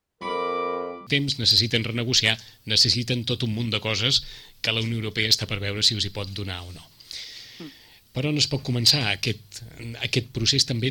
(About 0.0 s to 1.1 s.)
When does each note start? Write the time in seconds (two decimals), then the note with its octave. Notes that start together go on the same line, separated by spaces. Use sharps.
0.22 F2 A#4 B5 D6